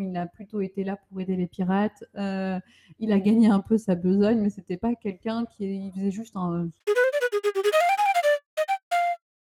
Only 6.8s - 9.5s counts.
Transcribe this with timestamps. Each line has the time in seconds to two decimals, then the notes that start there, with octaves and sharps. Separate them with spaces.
6.87 G#4
6.96 B4
7.04 C5
7.13 D5
7.21 B4
7.32 G#4
7.44 G#4
7.55 G4
7.64 G#4
7.73 D#5
7.81 F5
7.89 G5
7.98 G#5
8.06 G5
8.15 F5
8.23 D5
8.57 D#5
8.68 G5
8.91 F5